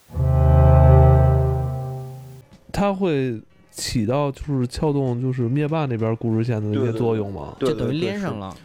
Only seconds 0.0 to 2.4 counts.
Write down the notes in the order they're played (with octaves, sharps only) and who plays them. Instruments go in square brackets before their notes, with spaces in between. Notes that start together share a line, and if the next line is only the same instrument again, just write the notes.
[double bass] D#2 C3